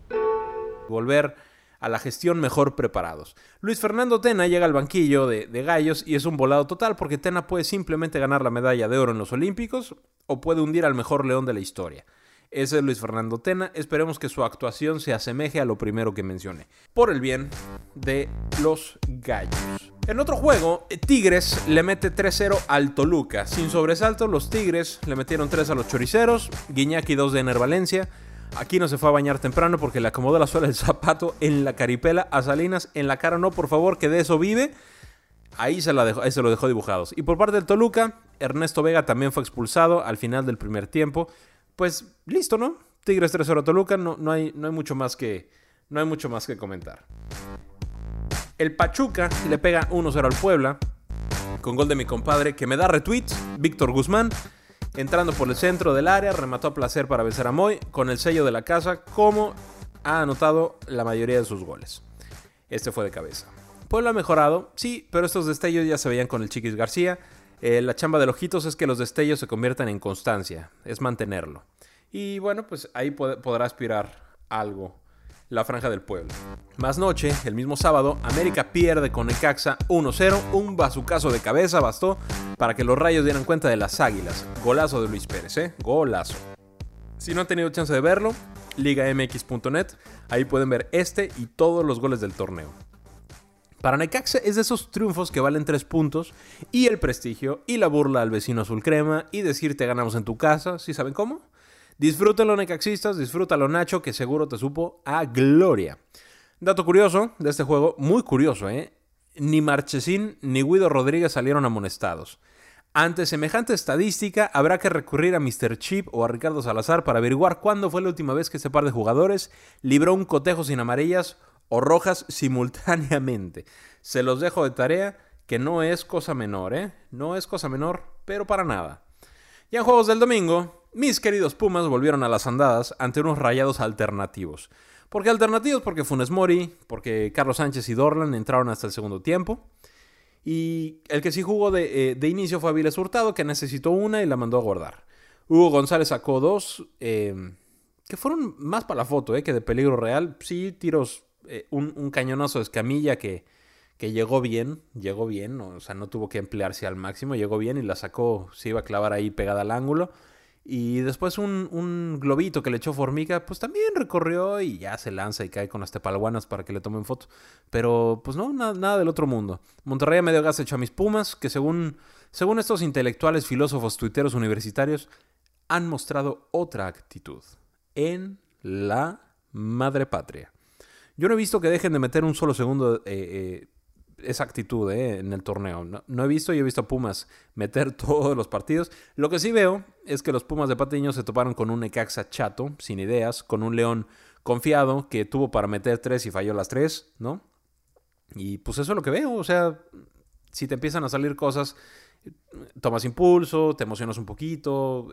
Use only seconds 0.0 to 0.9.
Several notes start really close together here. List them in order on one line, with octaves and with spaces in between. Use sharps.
B4 A4 F#4